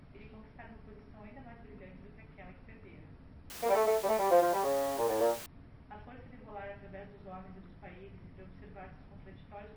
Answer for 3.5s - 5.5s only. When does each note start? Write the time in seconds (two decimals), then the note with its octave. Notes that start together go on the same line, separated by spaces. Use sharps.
3.63 A#3
3.69 G3
3.75 A3
3.86 A3
4.04 G3
4.08 A3
4.19 G3
4.31 F3
4.41 F3
4.53 G3
4.64 C#3
4.98 A#2
5.09 A2
5.20 A#2